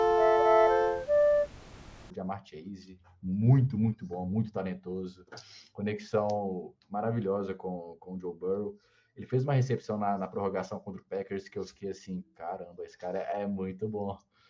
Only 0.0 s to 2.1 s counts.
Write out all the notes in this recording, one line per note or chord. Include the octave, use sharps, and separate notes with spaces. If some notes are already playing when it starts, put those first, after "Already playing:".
Already playing: F4 A4
E5
D5
E5
C5
D5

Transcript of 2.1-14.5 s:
Jamar Chase. Muito, muito bom, muito talentoso. Conexão maravilhosa com, com o Joe Burrow. Ele fez uma recepção na, na prorrogação contra o Packers que eu fiquei assim, caramba, esse cara é muito bom.